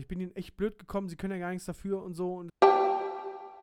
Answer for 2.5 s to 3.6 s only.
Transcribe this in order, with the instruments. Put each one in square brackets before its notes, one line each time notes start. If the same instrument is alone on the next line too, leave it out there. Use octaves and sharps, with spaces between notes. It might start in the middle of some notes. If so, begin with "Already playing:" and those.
[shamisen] G4 G5 A5